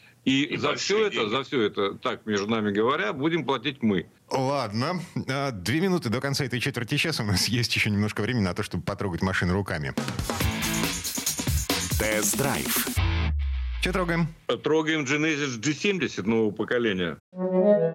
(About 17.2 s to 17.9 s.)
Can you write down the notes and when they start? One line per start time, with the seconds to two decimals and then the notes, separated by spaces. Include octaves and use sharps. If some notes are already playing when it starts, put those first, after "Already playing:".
17.35 F#3
17.46 F#3
17.58 G#3
17.72 E3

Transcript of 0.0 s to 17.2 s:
И, и за все это, деньги. за все это, так между нами говоря, будем платить мы. Ладно. А, две минуты до конца этой четверти часа. У нас есть еще немножко времени на то, чтобы потрогать машину руками. Тест-драйв. Что трогаем? Трогаем Genesis G70 нового поколения.